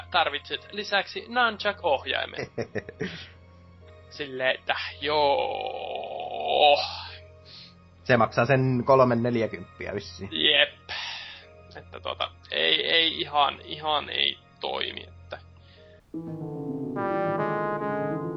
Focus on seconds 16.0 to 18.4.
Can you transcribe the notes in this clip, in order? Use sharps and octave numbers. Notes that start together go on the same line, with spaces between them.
E3
D#3
D3
C#3
C3
B2
A#2 G3
E3
D#3
D3 G#3
C#3 G#3
D3
D#3
E3
F3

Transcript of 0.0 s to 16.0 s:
Tarvitset lisäksi nunchuck-ohjaimen. Silleen, että joo, Se maksaa sen kolmen neljäkymppiä vissiin. jep. Että tota, ei, ei ihan, ihan ei toimi,